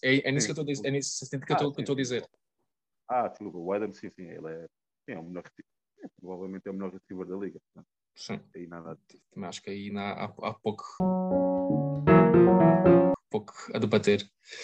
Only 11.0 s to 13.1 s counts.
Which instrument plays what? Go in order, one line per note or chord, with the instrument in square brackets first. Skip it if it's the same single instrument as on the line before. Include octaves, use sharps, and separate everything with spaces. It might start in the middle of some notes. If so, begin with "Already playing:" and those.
Already playing: [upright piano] F#3
C#4
D3
[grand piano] E3 F#3 [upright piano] A#3
[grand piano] F3
[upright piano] F#3
[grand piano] E3
[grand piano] F3 [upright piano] C#4